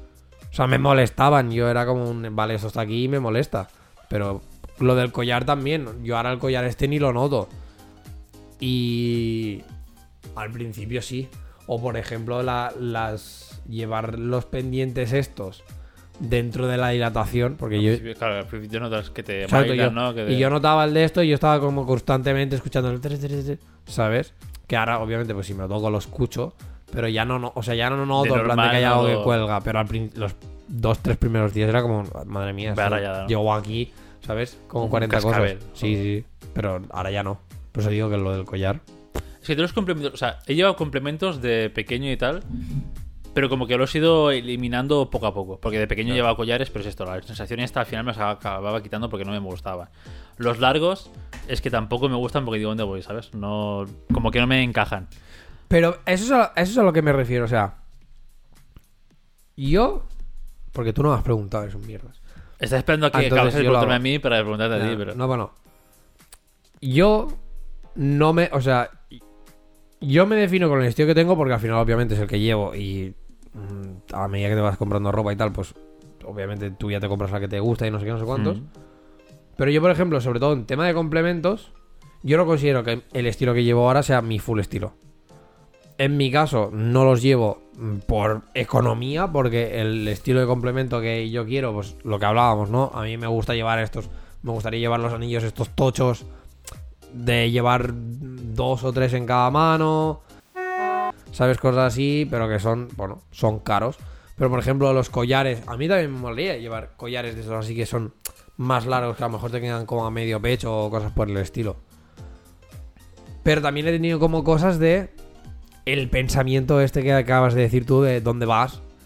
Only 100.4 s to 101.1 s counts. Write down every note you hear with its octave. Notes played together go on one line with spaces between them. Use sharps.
F#4
G#3